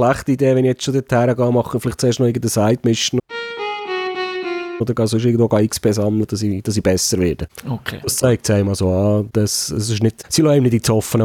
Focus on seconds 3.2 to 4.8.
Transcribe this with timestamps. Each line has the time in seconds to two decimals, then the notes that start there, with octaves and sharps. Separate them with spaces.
3.31 A#4
3.59 G#4
3.88 F#4
4.16 F#4
4.44 F4